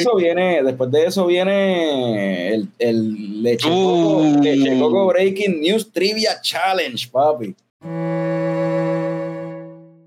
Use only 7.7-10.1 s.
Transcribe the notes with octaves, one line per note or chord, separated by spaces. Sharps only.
E3 C#5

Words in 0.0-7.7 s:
eso viene, después de eso viene el, el Leche Coco, Uh. Breaking News Trivia Challenge, papi.